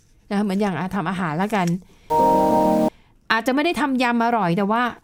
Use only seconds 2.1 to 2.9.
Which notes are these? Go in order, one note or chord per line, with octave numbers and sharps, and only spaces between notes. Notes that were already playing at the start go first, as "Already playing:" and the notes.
Already playing: D#3
G3 C4
G3
A#3 D#4
G3